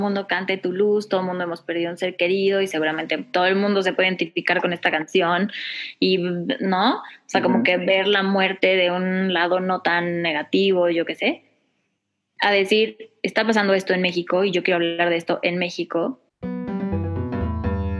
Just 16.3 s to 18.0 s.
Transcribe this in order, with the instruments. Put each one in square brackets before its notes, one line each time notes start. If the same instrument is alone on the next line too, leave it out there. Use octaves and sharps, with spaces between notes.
[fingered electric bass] F#3 [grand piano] B3
[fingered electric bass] F#3 [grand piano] G3
[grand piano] G3
[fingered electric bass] F#2 [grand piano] E3
[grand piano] E3
[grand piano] B2 [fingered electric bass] C4
[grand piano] G2
[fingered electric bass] E2 [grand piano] A2
[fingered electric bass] E2 [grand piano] G2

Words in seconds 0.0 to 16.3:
mundo cante tu luz, todo el mundo hemos perdido un ser querido y seguramente todo el mundo se puede identificar con esta canción y, ¿no? O sea, como que ver la muerte de un lado no tan negativo, yo qué sé a decir, está pasando esto en México y yo quiero hablar de esto en México.